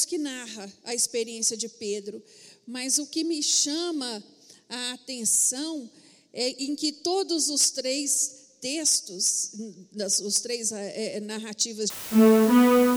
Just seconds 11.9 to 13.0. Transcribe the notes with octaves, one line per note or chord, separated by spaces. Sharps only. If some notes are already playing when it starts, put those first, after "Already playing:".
A3
B3